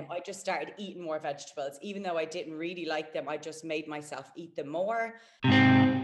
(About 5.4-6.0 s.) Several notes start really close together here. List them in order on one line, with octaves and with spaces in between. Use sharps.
C3 G#2 C4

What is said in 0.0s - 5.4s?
Um, I just started eating more vegetables, even though I didn't really like them. I just made myself eat them more.